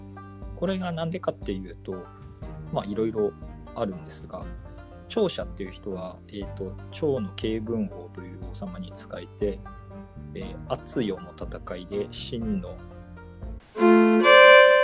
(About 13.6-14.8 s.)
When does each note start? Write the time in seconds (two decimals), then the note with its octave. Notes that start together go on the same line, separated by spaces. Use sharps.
13.76 A3 F4
14.22 C5 D5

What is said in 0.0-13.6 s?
これがなんでかっていうとまあいろいろあるんですが長者っていう人は、えー、と趙の慶文王という王様に仕えて、えー、圧世の戦いで秦の